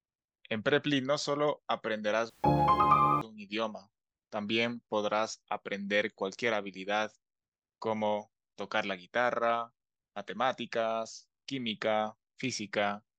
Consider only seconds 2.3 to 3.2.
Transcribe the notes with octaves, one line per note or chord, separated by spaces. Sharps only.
D2 D3 F3 G#5
C6
D#6
D6